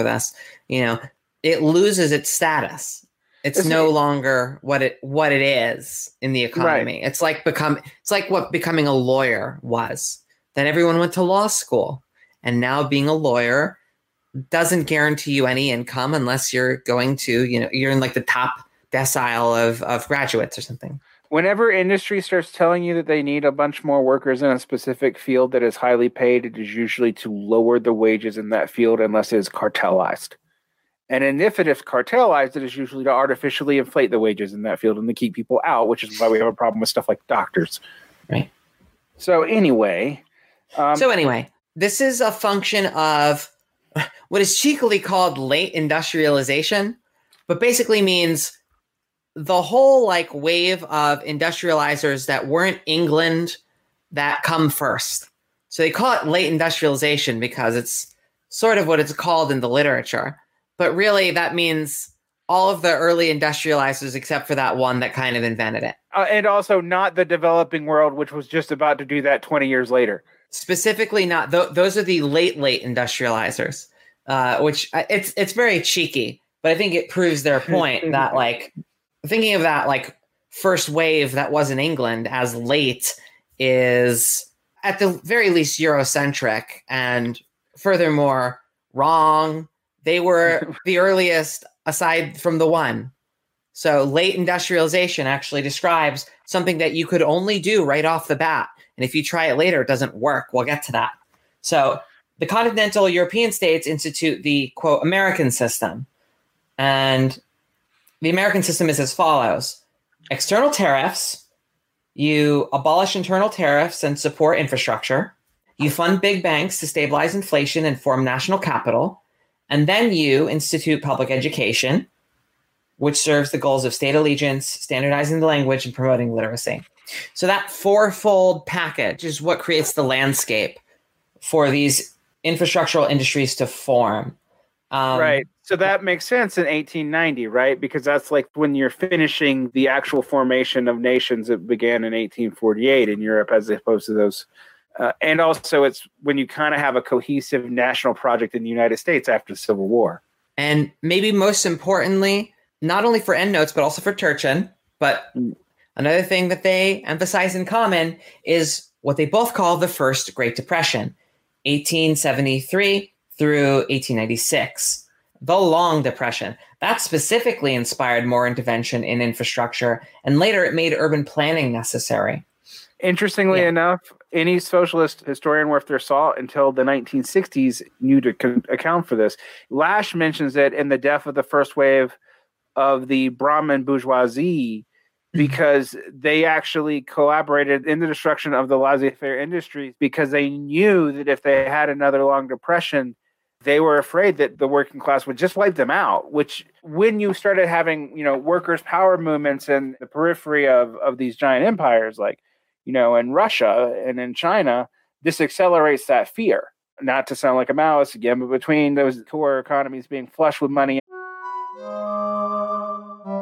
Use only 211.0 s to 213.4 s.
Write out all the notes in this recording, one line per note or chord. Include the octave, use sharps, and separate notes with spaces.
F#4
B5
G#3 C5
D6
G3 E5